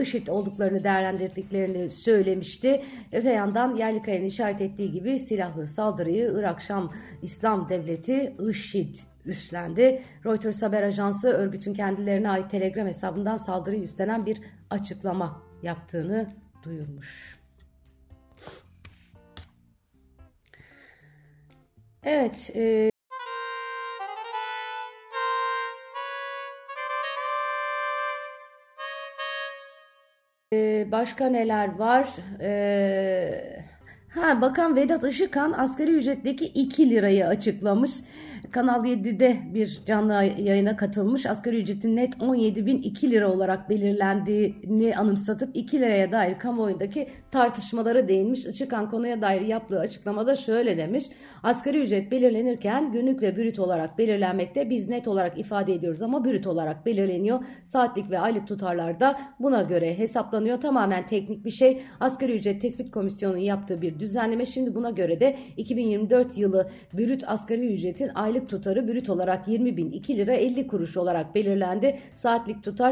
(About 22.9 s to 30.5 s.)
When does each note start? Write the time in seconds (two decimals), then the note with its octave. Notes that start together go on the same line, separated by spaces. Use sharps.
23.12 C5
23.19 B4
23.26 A#4 C5
24.00 G4
24.08 G#4
24.16 A4
24.24 A#4
24.33 A4 B4
25.14 A#4 C5
25.95 B4 C#5
26.69 C#5
26.76 C5 D5
26.89 C5 D5
27.03 C#5 D#5
27.17 C5 D5
28.79 C#5 D#5
29.19 C#5 D#5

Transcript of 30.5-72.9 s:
başka neler var? E, Ha, Bakan Vedat Işıkhan asgari ücretteki 2 lirayı açıklamış. Kanal 7'de bir canlı yayına katılmış. Asgari ücretin net 17.002 lira olarak belirlendiğini anımsatıp 2 liraya dair kamuoyundaki tartışmalara değinmiş. Işıkhan konuya dair yaptığı açıklamada şöyle demiş. Asgari ücret belirlenirken günlük ve brüt olarak belirlenmekte. Biz net olarak ifade ediyoruz ama brüt olarak belirleniyor. Saatlik ve aylık tutarlarda buna göre hesaplanıyor. Tamamen teknik bir şey. Asgari ücret tespit komisyonunun yaptığı bir düzenleme. Şimdi buna göre de 2024 yılı brüt asgari ücretin aylık tutarı brüt olarak 20.002 lira 50 kuruş olarak belirlendi. Saatlik tutar